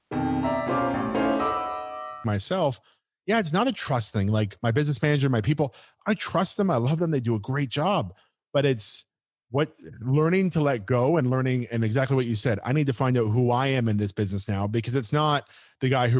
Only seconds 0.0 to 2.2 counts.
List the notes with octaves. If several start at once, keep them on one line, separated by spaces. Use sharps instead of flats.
F2 B2 D#3
D5 E5 A#5
C2 B2 C#4 F4 C5 D6
A1
A3 C#4 D#4 E4 C5 F5
D#5 F#5 B5 D6 E6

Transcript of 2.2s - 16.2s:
myself, yeah, it's not a trust thing. Like my business manager, my people, I trust them. I love them. They do a great job, but it's what learning to let go and learning and exactly what you said i need to find out who i am in this business now because it's not the guy who